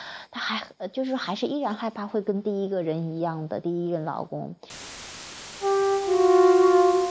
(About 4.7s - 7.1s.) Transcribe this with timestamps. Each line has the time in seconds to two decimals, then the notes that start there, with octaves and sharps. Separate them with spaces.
5.63 G4
6.08 F4 F#4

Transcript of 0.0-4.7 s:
他还就是还是依然害怕会跟第一个人一样的第一任老公，